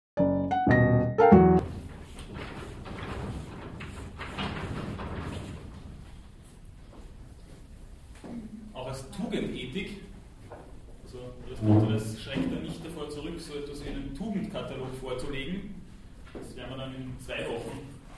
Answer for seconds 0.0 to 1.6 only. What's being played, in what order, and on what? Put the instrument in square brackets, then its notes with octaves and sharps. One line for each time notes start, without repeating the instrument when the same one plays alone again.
[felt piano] F#1 D5
F#5
D#1 B2 A#6
A4 A#4 F5 G5
E2 F#3 F#4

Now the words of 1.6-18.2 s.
Auch als Tugendethik. Also Aristoteles schränkt da nicht zurück, so etwas wie einen Tugendkatalog vorzulegen. Das werden wir dann in zwei Wochen